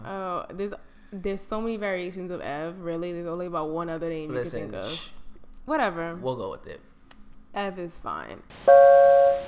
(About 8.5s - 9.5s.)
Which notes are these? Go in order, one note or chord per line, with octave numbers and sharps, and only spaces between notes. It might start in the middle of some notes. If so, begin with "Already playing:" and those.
C#5 F5 G6